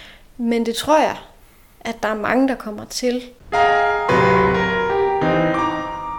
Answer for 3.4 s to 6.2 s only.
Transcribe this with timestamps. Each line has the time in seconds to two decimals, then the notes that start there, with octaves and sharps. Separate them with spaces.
3.52 G#4 D#5 F5 G5 A#5
4.08 D1 C3 F#3 B4 C6
4.54 A#4
4.90 G4
5.21 E3 C4 D#4
5.54 A#5 D6